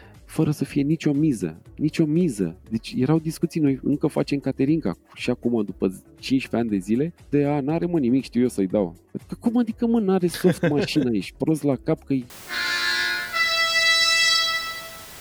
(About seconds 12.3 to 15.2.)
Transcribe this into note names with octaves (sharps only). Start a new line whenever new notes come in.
A#3 D4 E4 F4
E5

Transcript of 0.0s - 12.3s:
fără să fie nicio miză, nicio miză. Deci erau discuții, noi încă facem Caterinca și acum după 15 ani de zile, de a, n-are mă nimic, știu eu să-i dau. Adică cum adică mă, n-are soft mașina, ești prost la cap, că